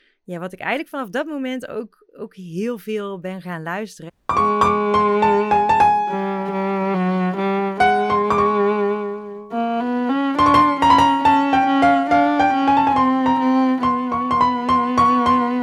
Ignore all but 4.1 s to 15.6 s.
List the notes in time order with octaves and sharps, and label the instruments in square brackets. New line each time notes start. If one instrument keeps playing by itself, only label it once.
[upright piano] D6
[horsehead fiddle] G#3 [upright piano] C#6
[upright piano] D6
C#6
C6
A5
G#5
A5
G#5
[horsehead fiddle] G3
G3
F#3
G3
[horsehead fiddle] G#3 [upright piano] F#5
[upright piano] C6
D6
C#6
[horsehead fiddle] A#3
B3
C#4
[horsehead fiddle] D4 [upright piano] C6
[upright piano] C#6
C6
[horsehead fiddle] C#4 [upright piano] A#5
[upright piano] B5
A#5
[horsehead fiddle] C#4 [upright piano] A5
[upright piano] G5
[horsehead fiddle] C#4
[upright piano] F5
[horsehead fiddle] D4 [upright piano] F5
[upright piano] G5
[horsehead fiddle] C#4
[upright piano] G#5
A5
G#5
[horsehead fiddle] C4 [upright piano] C6
[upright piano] A#5
[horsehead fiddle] C4
[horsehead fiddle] B3 [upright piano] C6
[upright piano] C#6
C6
B5
C6
C#6
C6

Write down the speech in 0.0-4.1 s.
ja, wat ik eigenlijk vanaf dat moment ook, ook heel veel ben gaan luisteren.